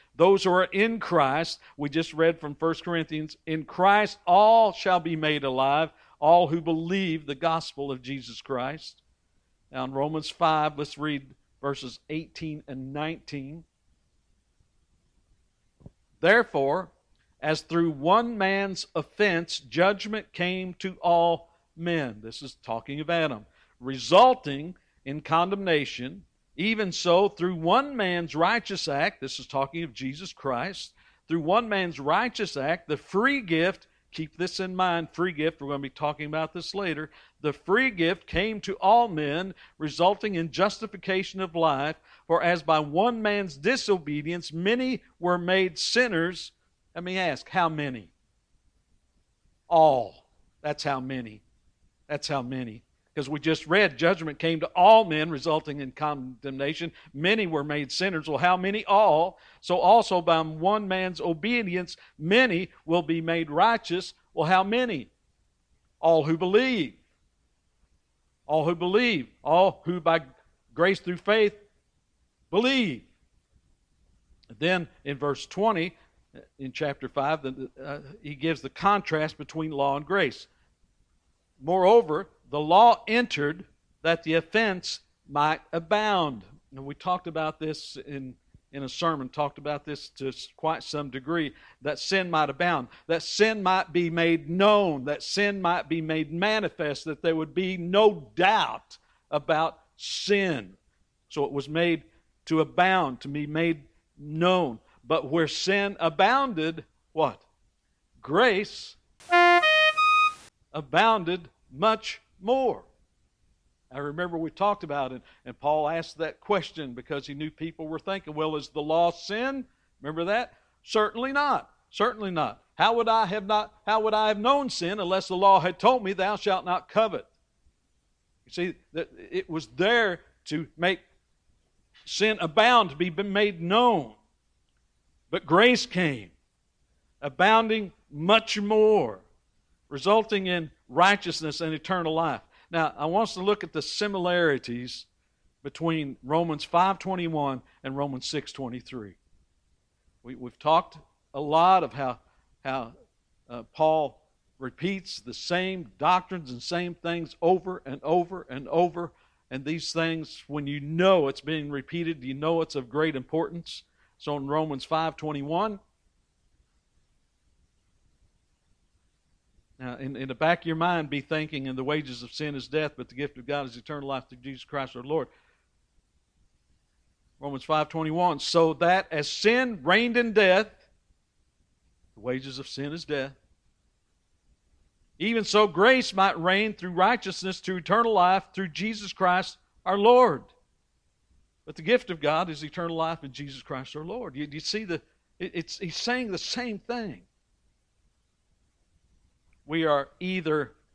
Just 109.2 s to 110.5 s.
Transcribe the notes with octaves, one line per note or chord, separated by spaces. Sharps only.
F4
D#5
D#6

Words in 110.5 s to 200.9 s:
abounded much more. I remember we talked about it, and Paul asked that question because he knew people were thinking, well, is the law sin? Remember that? Certainly not. Certainly not. How would I have not how would I have known sin unless the law had told me thou shalt not covet? You see, that it was there to make sin abound, to be made known. But grace came, abounding much more, resulting in righteousness and eternal life. Now, I want us to look at the similarities between Romans 5:21 and Romans 6:23. We, we've talked a lot of how how uh, Paul repeats the same doctrines and same things over and over and over. And these things, when you know it's being repeated, you know it's of great importance. So in Romans 5:21, Now, in, in the back of your mind, be thinking, and the wages of sin is death, but the gift of God is eternal life through Jesus Christ our Lord. Romans 5.21, so that as sin reigned in death, the wages of sin is death, even so grace might reign through righteousness to eternal life through Jesus Christ our Lord. But the gift of God is eternal life in Jesus Christ our Lord. You, you see the, it, it's, he's saying the same thing we are either